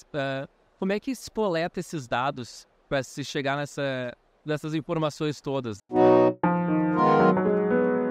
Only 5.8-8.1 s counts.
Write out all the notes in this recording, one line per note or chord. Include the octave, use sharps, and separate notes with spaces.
B2 F#3 B3 D#4 F#4
F3
D#3
D#3 G#3 B3 F4 A#4
F#3
F#3
G#3
B3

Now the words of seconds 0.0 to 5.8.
Uh, como é que se coleta esses dados para se chegar nessa, nessas informações todas,